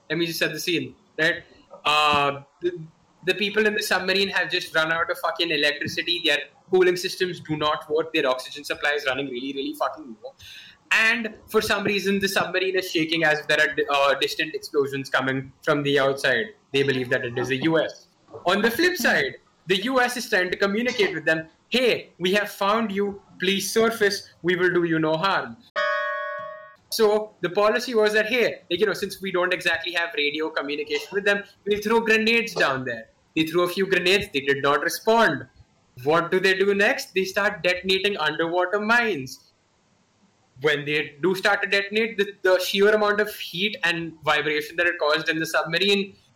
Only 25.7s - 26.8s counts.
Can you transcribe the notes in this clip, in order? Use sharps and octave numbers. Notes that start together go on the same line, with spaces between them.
D5 D#5 C#6 F#6 G#6 A#6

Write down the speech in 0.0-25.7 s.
Let me just set the scene. Right? Uh, the, the people in the submarine have just run out of fucking electricity. Their cooling systems do not work. Their oxygen supply is running really, really fucking low. And for some reason, the submarine is shaking as if there are uh, distant explosions coming from the outside. They believe that it is the US. On the flip side, the US is trying to communicate with them hey, we have found you, please surface, we will do you no harm.